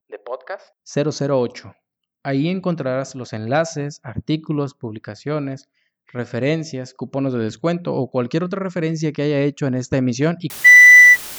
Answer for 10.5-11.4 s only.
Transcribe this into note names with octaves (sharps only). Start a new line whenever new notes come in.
B6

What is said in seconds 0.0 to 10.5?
de podcast 008. Ahí encontrarás los enlaces, artículos, publicaciones, referencias, cupones de descuento o cualquier otra referencia que haya hecho en esta emisión y